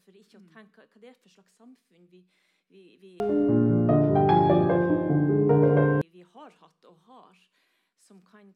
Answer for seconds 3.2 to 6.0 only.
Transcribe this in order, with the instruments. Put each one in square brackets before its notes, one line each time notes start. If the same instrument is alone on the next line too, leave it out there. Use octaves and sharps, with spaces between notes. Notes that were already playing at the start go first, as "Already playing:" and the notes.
Already playing: [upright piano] G#3 F5
D4
A#2
F3
D3 D#5
G2
G5
F3 G#5
F3 D5
F3 C5
D#4
D3
G#3
D3 A#4
C5
D3
C5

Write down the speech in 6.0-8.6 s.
vi har hatt og har, som kan